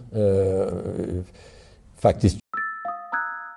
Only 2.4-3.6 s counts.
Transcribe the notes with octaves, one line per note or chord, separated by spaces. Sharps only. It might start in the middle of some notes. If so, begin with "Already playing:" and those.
E6 A6
F5 D#6
A#5 D#6 E6 F#6 G#6